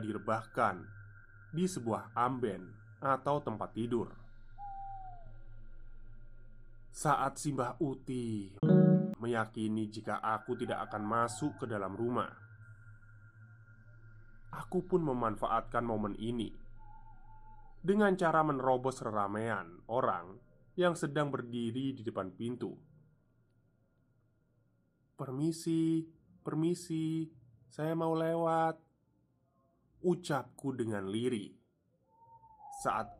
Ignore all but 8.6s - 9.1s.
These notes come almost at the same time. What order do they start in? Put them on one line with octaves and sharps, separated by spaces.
D#3 G#3 F#3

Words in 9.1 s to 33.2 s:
meyakini jika aku tidak akan masuk ke dalam rumah, aku pun memanfaatkan momen ini dengan cara menerobos keramaian orang yang sedang berdiri di depan pintu. "Permisi, permisi, saya mau lewat," ucapku dengan lirih. Saat